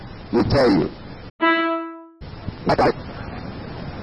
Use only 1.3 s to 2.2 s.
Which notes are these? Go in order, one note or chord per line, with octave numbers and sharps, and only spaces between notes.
E4